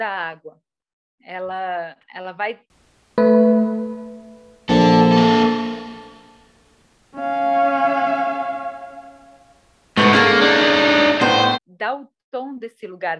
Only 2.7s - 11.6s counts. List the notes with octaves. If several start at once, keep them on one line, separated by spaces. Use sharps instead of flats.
A3 B4
A#1 D4 A4
A#3 A4
C#4 F5
G#2 B2 A3 B4 F#5
A#3 C#4 G#4 A4
D4 D#4
A2 B3 C5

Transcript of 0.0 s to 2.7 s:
da água, ela, ela vai